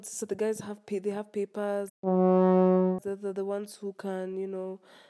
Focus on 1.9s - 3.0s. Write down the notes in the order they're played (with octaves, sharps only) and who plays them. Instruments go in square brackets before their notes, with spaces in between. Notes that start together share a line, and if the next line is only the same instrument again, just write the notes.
[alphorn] F#3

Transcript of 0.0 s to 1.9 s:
So the guys have pay, they have papers.